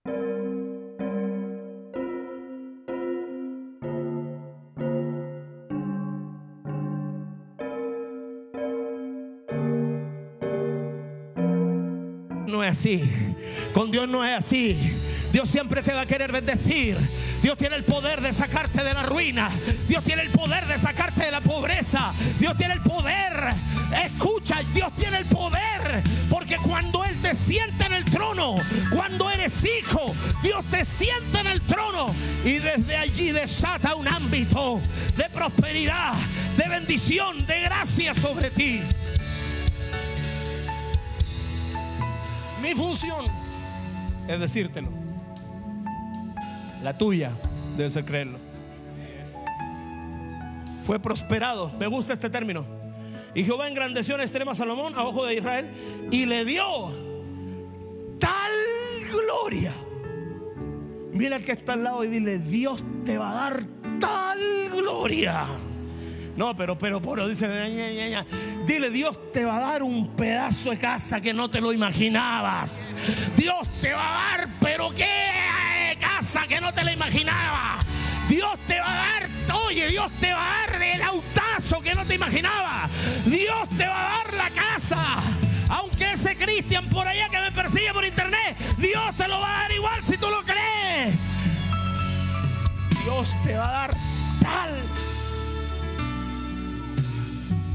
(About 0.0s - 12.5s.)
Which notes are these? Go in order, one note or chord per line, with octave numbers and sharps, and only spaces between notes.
G3 C4 A#4 D5
G3 C4 A#4 D5
C4 F4 C5
C4 F4 C5
D3 A#3 F4 C5
D3 A#3 F4 C5
D3 G3 D4
D3 G3 D4
C4 A#4 D5
C4 A#4 D5
D3 A#3 G4 A#4 D5
D3 A#3 G4 A#4 D5
F3 C4 A#4 D5
F3 C4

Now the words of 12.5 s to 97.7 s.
no es así. Con Dios no es así. Dios siempre te va a querer bendecir. Dios tiene el poder de sacarte de la ruina. Dios tiene el poder de sacarte de la pobreza. Dios tiene el poder. Escucha, Dios tiene el poder. Porque cuando Él te sienta en el trono, cuando eres hijo, Dios te sienta en el trono. Y desde allí desata un ámbito de prosperidad, de bendición, de gracia sobre ti. Mi función es decírtelo. La tuya debe ser creerlo. Fue prosperado. Me gusta este término. Y Jehová engrandeció en extrema Salomón a ojo de Israel y le dio tal gloria. Mira el que está al lado y dile, Dios te va a dar tal gloria. No, pero, pero, pero, dice, dile, Dios te va a dar un pedazo de casa que no te lo imaginabas. Dios te va a dar, pero qué casa que no te la imaginaba. Dios te va a dar, oye, Dios te va a dar el autazo que no te imaginaba. Dios te va a dar la casa. Aunque ese Cristian por allá que me persigue por internet, Dios te lo va a dar igual si tú lo crees. Dios te va a dar tal